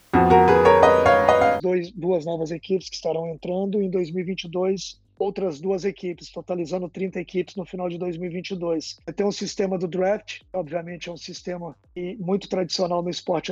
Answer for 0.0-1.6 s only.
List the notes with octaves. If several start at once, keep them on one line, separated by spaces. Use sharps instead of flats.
F2 F3 B3 F#4
F#4 A#4
G#4 B4
A#4 C#5
B4 D#5
C#5 F5
B4 D#5
F5